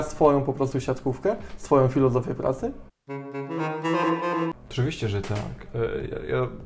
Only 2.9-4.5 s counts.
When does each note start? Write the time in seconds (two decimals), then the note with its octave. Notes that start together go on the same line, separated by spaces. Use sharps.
3.09 C#3
3.33 C#3
3.49 E3
3.59 D#3
3.84 E3
3.95 F3
4.04 E3
4.22 F3
4.33 E3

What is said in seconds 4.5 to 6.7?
Oczywiście, że tak. E, Ja, ja